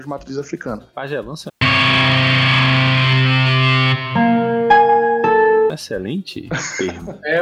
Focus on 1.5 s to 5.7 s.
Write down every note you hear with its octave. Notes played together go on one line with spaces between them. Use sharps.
C3 C#5
A#3
G#5
A4